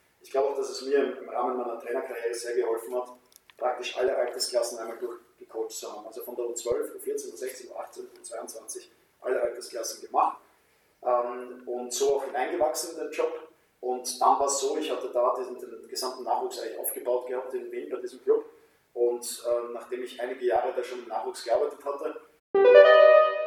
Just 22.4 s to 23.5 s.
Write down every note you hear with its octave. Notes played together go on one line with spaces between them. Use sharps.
G4
B4
D5
D#5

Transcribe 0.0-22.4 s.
ich glaube auch, dass es mir im Rahmen meiner Trainerkarriere sehr geholfen hat, praktisch alle Altersklassen einmal durchgecoacht zu haben. Also von der U12, U14, U16, U18, U22 alle Altersklassen gemacht ähm, und so auch hineingewachsen in den Job und dann war es so, ich hatte da diesen, den gesamten Nachwuchs eigentlich aufgebaut gehabt in Wien bei diesem Club. Und äh, nachdem ich einige Jahre da schon im Nachwuchs gearbeitet hatte,